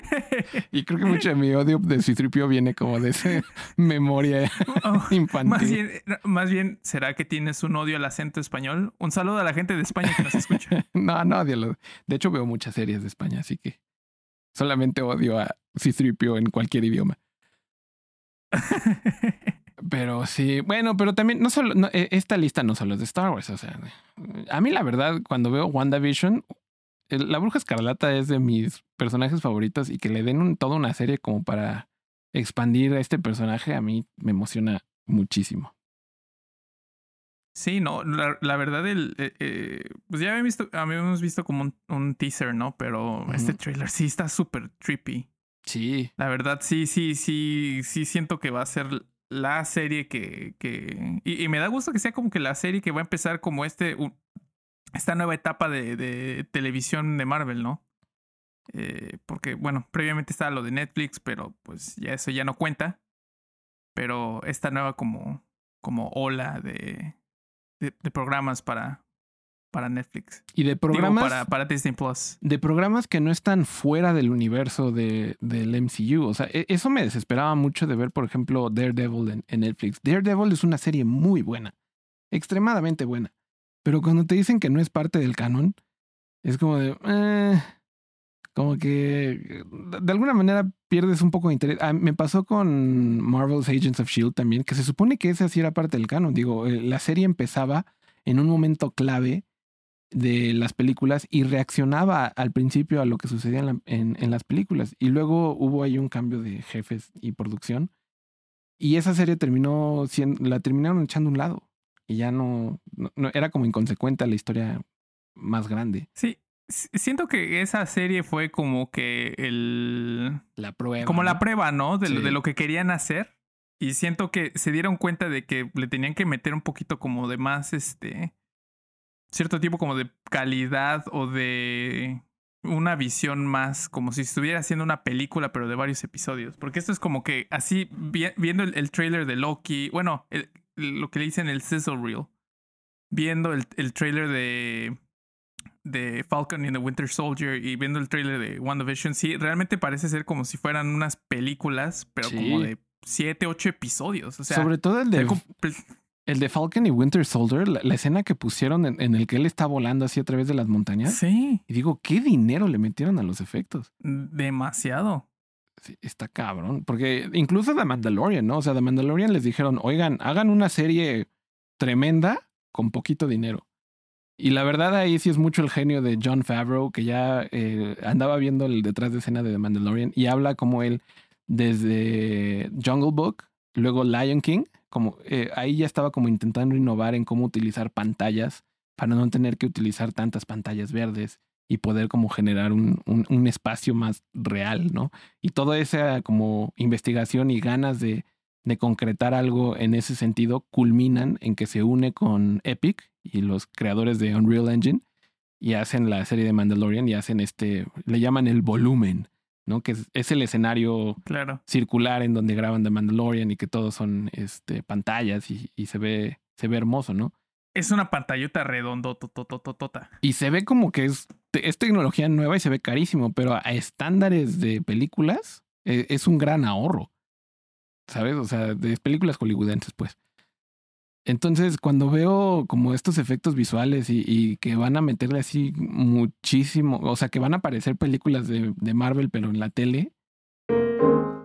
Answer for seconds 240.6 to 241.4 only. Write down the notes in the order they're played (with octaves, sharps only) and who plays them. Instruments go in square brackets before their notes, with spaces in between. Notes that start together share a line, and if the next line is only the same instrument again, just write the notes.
[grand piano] F1 [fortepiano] A#3
[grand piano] D#2 D#3 A#3 C#4 [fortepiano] G#3 C4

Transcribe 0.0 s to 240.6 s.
Y creo que mucho de mi odio de Citripio viene como de esa memoria Oh, infantil. más, bien, más bien, ¿será que tienes un odio al acento español? Un saludo a la gente de España que nos escucha. No, no odio. De hecho, veo muchas series de España, así que solamente odio a Citripio en cualquier idioma. Pero sí, bueno, pero también no solo no, eh, esta lista no solo es de Star Wars. O sea, a mí la verdad, cuando veo WandaVision, la Bruja Escarlata es de mis personajes favoritos y que le den un- toda una serie como para expandir a este personaje, a mí me emociona muchísimo. Sí, no, la, la verdad, el, eh, eh, pues ya habíamos visto, habíamos visto como un, un teaser, ¿no? Pero este trailer sí está súper trippy. Sí, La verdad, sí, sí, sí, sí siento que va a ser la serie que, que y, me da gusto que sea como que la serie que va a empezar como este, esta nueva etapa de, de televisión de Marvel, ¿no? Eh, porque, bueno, previamente estaba lo de Netflix, pero pues ya eso ya no cuenta. Pero esta nueva como, como ola de, de programas para, para Netflix. y de Digo, programas para, para Disney Plus. de programas que no están fuera del universo de, del MCU. O sea, e- eso me desesperaba mucho de ver, por ejemplo, Daredevil en, en Netflix. Daredevil es una serie muy buena, extremadamente buena. Pero cuando te dicen que no es parte del canon, es como de... eh, como que de alguna manera pierdes un poco de interés. Ah, me pasó con Marvel's Agents of Shield también, que se supone que esa sí era parte del canon. Digo, eh, la serie empezaba en un momento clave de las películas y reaccionaba al principio a lo que sucedía en, la- en- en las películas. Y luego hubo ahí un cambio de jefes y producción. Y esa serie terminó siendo, la terminaron echando a un lado. Y ya no, no- no- era como inconsecuente a la historia más grande. Sí, siento que esa serie fue como que el... La prueba. como la ¿no? prueba, ¿no? De, Sí. de lo que querían hacer. Y siento que se dieron cuenta de que le tenían que meter un poquito como de más, este, cierto tipo como de calidad o de una visión más, como si estuviera haciendo una película, pero de varios episodios. Porque esto es como que así, vi- viendo el, el trailer de Loki, bueno, el- lo que le dicen el sizzle reel, viendo el, el trailer de de Falcon and the Winter Soldier y viendo el trailer de WandaVision, sí, realmente parece ser como si fueran unas películas, pero Sí. como de siete, ocho episodios. O sea, Sobre todo el de, el de Falcon y Winter Soldier, la, la escena que pusieron en, en el que él está volando así a través de las montañas. sí, Y digo, ¿qué dinero le metieron a los efectos? demasiado. Sí, está cabrón. Porque incluso The Mandalorian, ¿no? O sea, The Mandalorian les dijeron, oigan, hagan una serie tremenda con poquito dinero. Y la verdad ahí sí es mucho el genio de John Favreau, que ya eh, andaba viendo el detrás de escena de The Mandalorian y habla como él desde Jungle Book, luego Lion King, como eh, ahí ya estaba como intentando innovar en cómo utilizar pantallas para no tener que utilizar tantas pantallas verdes y poder como generar un, un, espacio más real, ¿no? Y toda esa como investigación y ganas de, de concretar algo en ese sentido culminan en que se une con Epic y los creadores de Unreal Engine y hacen la serie de Mandalorian y hacen este, le llaman el volumen, ¿no? Que es, es el escenario Claro. circular en donde graban The Mandalorian y que todos son este, pantallas y, y se ve, se ve hermoso, ¿no? Es una pantallota redondo. Y se ve como que es, es tecnología nueva y se ve carísimo, pero a estándares de películas eh, es un gran ahorro. ¿Sabes? O sea, de películas hollywoodenses, pues. Entonces, cuando veo como estos efectos visuales y, y que van a meterle así muchísimo, o sea, que van a aparecer películas de, de Marvel, pero en la tele,